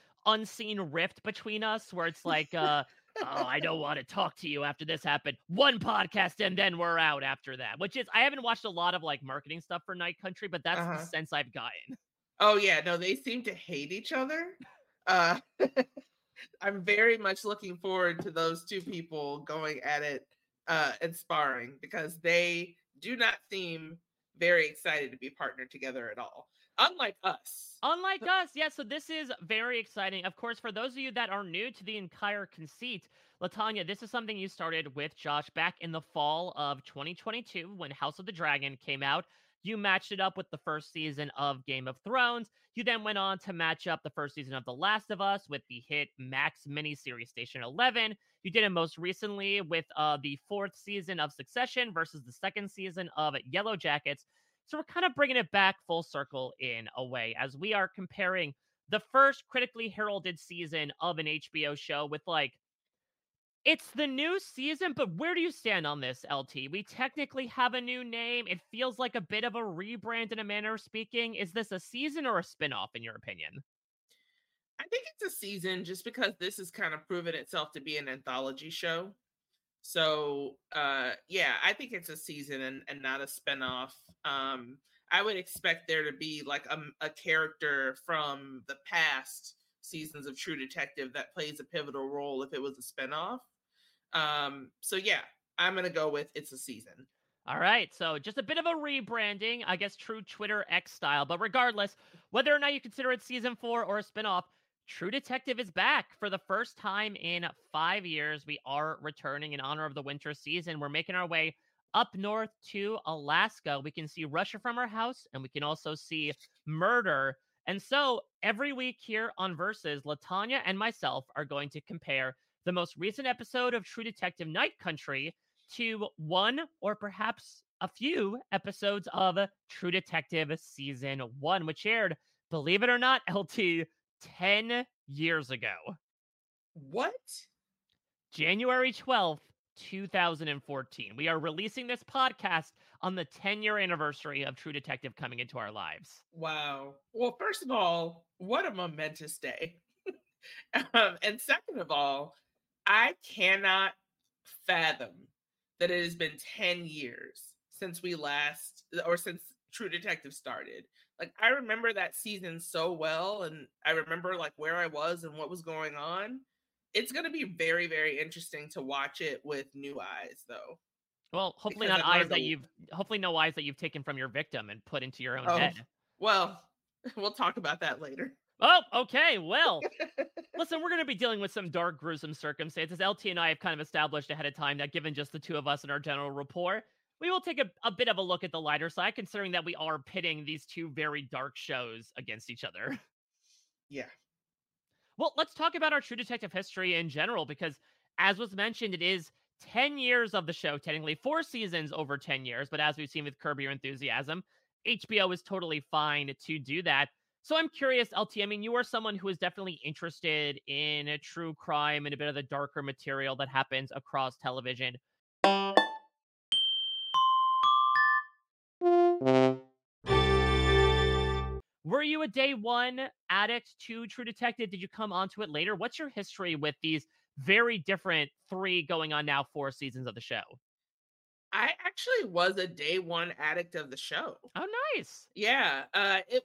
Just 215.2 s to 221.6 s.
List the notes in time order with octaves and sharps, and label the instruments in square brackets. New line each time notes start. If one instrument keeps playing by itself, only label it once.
[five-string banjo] G3
A5
[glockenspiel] G7
C6
D6
A6
[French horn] F4
C3
[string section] C2 G4 A4 A6